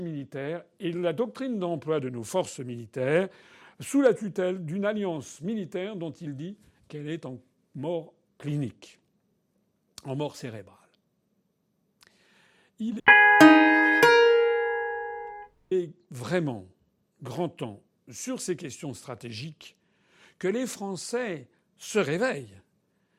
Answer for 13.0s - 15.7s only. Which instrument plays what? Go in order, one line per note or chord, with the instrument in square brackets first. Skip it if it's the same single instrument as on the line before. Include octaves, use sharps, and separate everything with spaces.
[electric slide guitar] G#4 B4
[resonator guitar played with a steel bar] D#4
A#4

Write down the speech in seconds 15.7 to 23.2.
est vraiment grand temps, sur ces questions stratégiques, que les Français se réveillent.